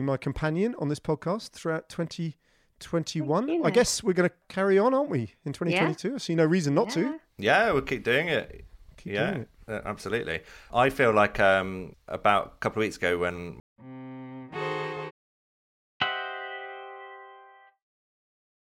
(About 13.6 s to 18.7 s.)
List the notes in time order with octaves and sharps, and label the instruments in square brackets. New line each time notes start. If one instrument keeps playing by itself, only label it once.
[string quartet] C3
D#3 F#4 G#4 A4 C5
[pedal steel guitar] G4 C5 D#5 E5 F#5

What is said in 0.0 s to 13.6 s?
my companion on this podcast throughout 2021. You. I guess we're going to carry on, aren't we, in 2022? I see no reason not Yeah. to. yeah, we'll keep doing it. Keep yeah, doing it. uh, absolutely. I feel like um, about a couple of weeks ago, when,